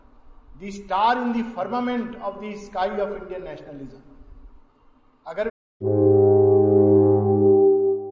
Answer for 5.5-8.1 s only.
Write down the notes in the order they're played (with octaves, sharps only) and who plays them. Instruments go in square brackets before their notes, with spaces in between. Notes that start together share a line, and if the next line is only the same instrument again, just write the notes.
[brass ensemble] G#2 [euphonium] G4